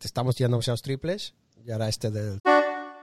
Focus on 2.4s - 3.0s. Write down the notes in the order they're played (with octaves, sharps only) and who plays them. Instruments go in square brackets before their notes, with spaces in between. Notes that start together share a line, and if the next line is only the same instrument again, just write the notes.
[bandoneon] D4 F#4